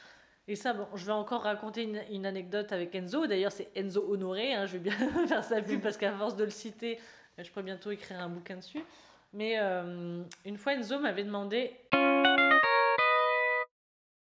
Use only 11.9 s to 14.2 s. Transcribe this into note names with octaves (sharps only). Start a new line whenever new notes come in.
C#4 F4
F#5
F5
D#5
A#4 C#5
B4 D#5